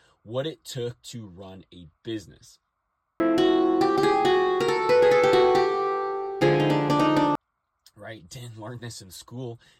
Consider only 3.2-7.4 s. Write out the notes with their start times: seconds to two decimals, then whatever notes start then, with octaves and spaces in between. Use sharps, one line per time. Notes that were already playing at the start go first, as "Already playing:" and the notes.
Already playing: F3 A3 C4 E4
3.38 F#4
3.81 G4
3.98 G4
4.03 G#4
4.25 F#4
4.60 A#4
4.68 A4
4.89 B4
5.02 G#4
5.11 A4
5.23 G4
5.33 F#4
5.55 G4
6.41 D3 F3 G#3 G#4
6.60 D#4
6.70 D4
6.90 D4
6.99 D#4
7.16 D4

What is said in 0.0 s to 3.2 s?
what it took to run a business